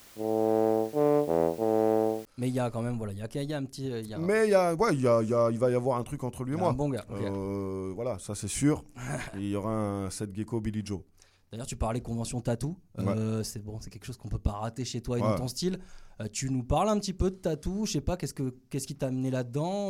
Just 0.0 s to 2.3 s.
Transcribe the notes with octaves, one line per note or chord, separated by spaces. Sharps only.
A2
D3
E2
A2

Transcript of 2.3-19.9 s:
Mais il y a quand même, voilà, il y y a un petit. Y a, Mais il y a, ouais, il y a, il y a- il va y avoir un truc entre lui et a un moi. bon gars. ok. Euh, voilà, ça c'est sûr. Il y aura un 7 Gecko Billy Joe. D'ailleurs, tu parlais convention tatou. Euh, c'est bon, c'est quelque chose qu'on peut pas rater chez toi et dans Ouais. ton style. Euh, tu nous parles un petit peu de tatou. Je sais pas, qu'est-ce que qu'est-ce qui t'a amené là-dedans?